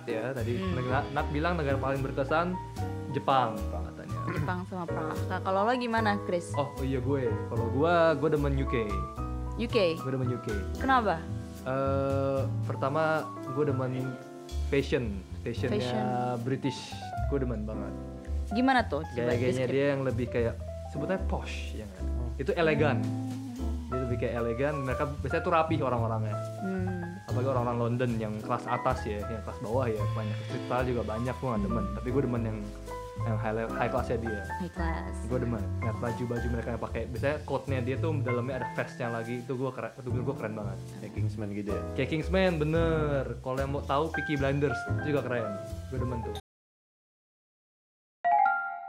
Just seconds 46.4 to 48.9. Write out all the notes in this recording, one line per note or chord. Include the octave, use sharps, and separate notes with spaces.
F5
G#5
G5
F6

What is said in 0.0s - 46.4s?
ya tadi Negara- Nat bilang negara paling berkesan Jepang katanya Jepang sama Praha. Kalau lo gimana, Chris? Oh, oh iya gue, kalau gue, gue demen UK UK. Gue demen UK Kenapa? Eh, pertama gue demen fashion, fashionnya Fashion. British, gue demen banget. Gimana tuh? Gaya-gayanya dia yang lebih kayak sebutnya posh, ya kan? Itu elegan. Dia lebih kayak elegan. Mereka biasanya tuh rapih orang-orangnya. Hmm. Apalagi orang-orang London yang kelas atas ya, yang kelas bawah ya banyak. Street style juga banyak gue gak demen. Tapi gue demen yang yang high level, high classnya dia. High class. Gue demen. Lihat baju-baju mereka yang pakai. Biasanya coatnya dia tuh dalamnya ada vestnya lagi. Itu gue keren. Itu gue keren banget. Kayak Kingsman gitu ya. Kayak Kingsman bener. Kalau yang mau tahu Peaky Blinders itu juga keren. Gue demen tuh